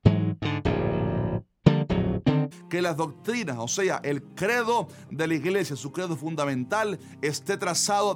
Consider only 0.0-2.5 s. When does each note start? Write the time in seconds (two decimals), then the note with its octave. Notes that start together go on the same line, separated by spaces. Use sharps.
0.05 G#2 E3 F#3 G#3
0.42 G#2 D3
0.65 D1 A#1 G2
1.66 D3 F3 G3 A#3
1.89 D1 A#1 F2 F#3
2.26 D3 D#3 C4